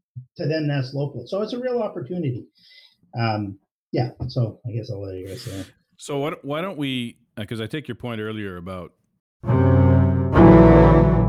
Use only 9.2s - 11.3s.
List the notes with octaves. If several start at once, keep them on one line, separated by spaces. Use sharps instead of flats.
F#2 C3
A#1 D3 E3 F#3